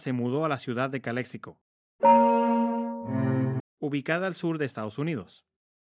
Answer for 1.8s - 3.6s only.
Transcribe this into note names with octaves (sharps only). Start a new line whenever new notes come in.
A#3 C#5 A#5
A2 C3